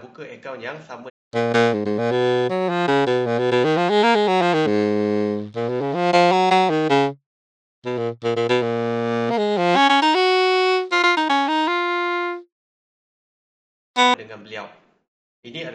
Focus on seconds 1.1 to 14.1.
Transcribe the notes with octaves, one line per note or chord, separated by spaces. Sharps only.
A#2
A#2
G#2
G#2
A#2
B2
F#3
F3
C#3
B2
A#2
B2
B2
D#3
F3
G#3
A#3
G#3
F#3
F3
D#3
G#2
A#2
B2
C#3
F3
F3
F#3
F#3
D#3
C#3
B2
A#2
A#2
A#2
B2
A#2
A#3
G#3
F3
C#4
C#4
D#4
F#4
F4
F4
D#4
C#4
D#4
F4
B3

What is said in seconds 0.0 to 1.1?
buka account yang sama